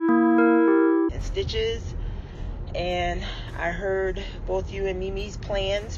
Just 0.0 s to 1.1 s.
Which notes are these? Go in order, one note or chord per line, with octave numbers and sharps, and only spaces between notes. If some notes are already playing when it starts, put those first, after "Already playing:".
Already playing: E4
A#3
A#4
G4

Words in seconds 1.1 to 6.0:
in stitches. And I heard both you and Mimi's plans